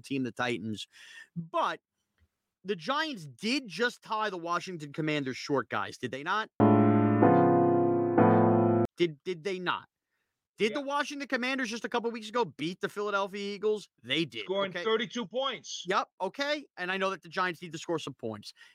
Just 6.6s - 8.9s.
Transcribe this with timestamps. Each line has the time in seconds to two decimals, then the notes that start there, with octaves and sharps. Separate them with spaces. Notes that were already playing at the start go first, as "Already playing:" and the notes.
Already playing: A2 G#3 D4 F4
7.22 C#3 F3 B3 F4
8.17 A2 F3 B3 F4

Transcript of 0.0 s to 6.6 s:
team, the Titans. But the Giants did just tie the Washington Commanders short, guys. Did they not?